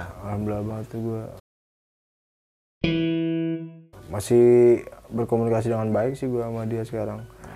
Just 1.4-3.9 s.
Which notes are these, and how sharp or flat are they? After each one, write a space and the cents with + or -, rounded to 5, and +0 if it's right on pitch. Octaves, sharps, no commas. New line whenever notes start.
E3 -5